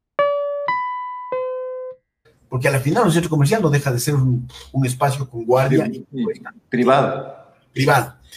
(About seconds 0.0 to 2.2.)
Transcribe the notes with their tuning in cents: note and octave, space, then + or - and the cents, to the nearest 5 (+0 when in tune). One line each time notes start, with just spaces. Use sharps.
D5 -40
B5 +15
C5 -45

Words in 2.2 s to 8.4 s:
porque al final un centro comercial no deja de ser un, espacio con guardia. y, privado. Privado.